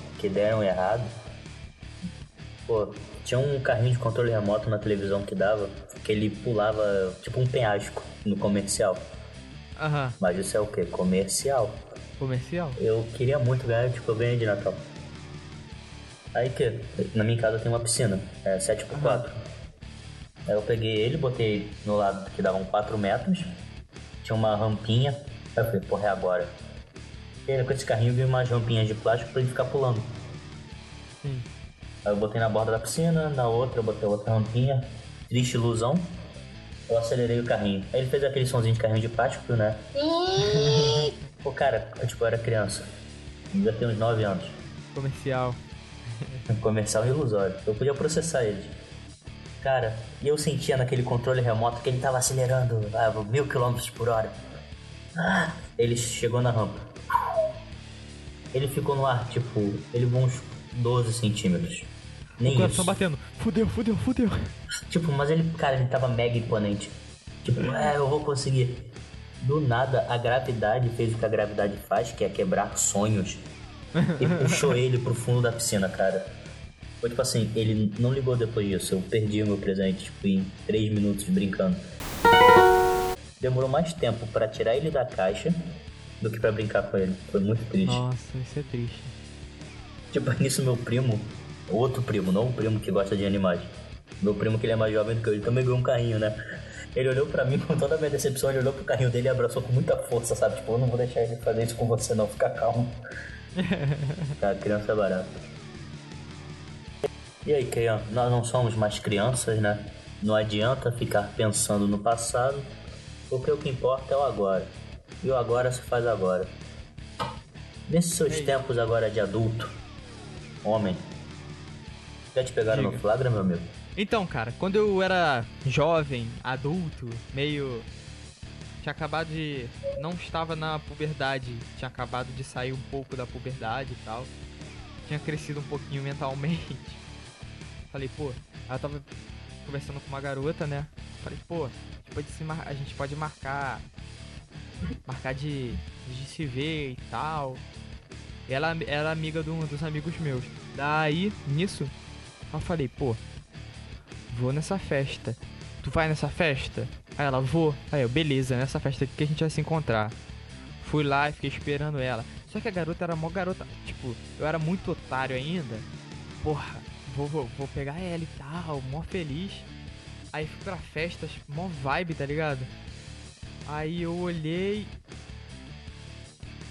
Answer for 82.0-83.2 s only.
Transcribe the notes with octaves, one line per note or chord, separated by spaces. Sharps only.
A#4
F#5
B4
A#4
F#4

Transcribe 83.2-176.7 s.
Demorou mais tempo pra tirar ele da caixa do que pra brincar com ele. Foi muito triste. Nossa, isso é triste. Tipo, nisso meu primo, outro primo, não o primo que gosta de animais. Meu primo que ele é mais jovem do que eu, ele também ganhou um carrinho, né? Ele olhou pra mim com toda a minha decepção, ele olhou pro carrinho dele e abraçou com muita força, sabe? Tipo, eu não vou deixar ele fazer isso com você não, fica calmo. Cara, criança é barata. E aí, Keian, nós não somos mais crianças, né? Não adianta ficar pensando no passado, porque o que importa é o agora. E o agora se faz agora. Nesses seus É tempos agora de adulto, homem, já te pegaram no Diga. flagra, meu amigo? Então, cara, quando eu era jovem, adulto, meio. Tinha acabado de. Não estava na puberdade, tinha acabado de sair um pouco da puberdade e tal. Tinha crescido um pouquinho mentalmente. Falei, pô, eu tava conversando com uma garota, né? Falei, pô, a mar... a gente pode marcar. Marcar de, de se ver e tal. Ela era amiga de um dos amigos meus. Daí, nisso, eu falei, pô, vou nessa festa. Tu vai nessa festa? Aí ela, vou. Aí eu, beleza, nessa festa aqui que a gente vai se encontrar. Fui lá e fiquei esperando ela. Só que a garota era mó garota. Tipo, eu era muito otário ainda. Porra, vou, vou, vou pegar ela e tal, mó feliz. Aí fui pra festa, mó vibe, tá ligado? Aí eu olhei.